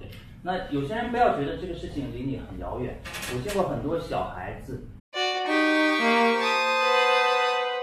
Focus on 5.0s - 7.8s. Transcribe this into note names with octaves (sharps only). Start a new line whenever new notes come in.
F#4 D5
D#4 G4 C#6
A#3
C5 A5 D#6
B4 F#5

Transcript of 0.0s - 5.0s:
对，那有些人不要觉得这个事情离你很遥远。我见过很多小孩子